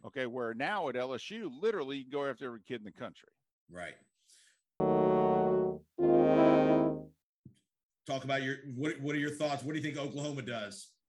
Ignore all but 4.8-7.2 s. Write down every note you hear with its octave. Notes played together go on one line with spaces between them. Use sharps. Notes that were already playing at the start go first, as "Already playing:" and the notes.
Already playing: D#2 D#3 F#3 A3
F#4
D#2 D#3 G#3 C4 F4
E4
E4